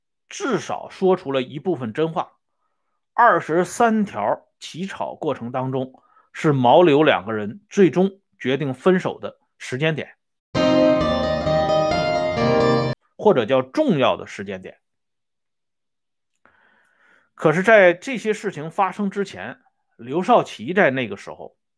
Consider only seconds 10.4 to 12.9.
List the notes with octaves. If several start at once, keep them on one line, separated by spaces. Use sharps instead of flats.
F3 C4 D#4 C5
D#2 D5
D#5
F5
D#3 G3 D#5
D#5
F2 F5
D#5
C3 D#3 G3 A#3 D5
D5